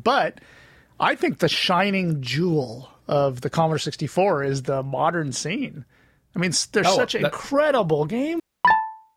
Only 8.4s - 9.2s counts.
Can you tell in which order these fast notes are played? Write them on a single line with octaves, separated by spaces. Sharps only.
B5 A6 A5